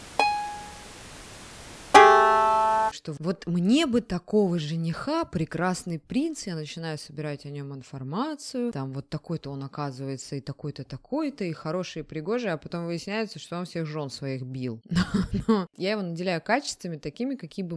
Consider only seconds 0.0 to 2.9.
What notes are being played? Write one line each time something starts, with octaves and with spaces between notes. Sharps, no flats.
G#5
A3 G4 G#4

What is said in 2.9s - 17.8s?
что вот мне бы такого жениха, прекрасный принц, я начинаю собирать о нем информацию, там вот такой-то он оказывается и такой-то, такой-то, и хороший, и пригожий, а потом выясняется, что он всех жен своих бил. Но я его наделяю качествами такими, какие бы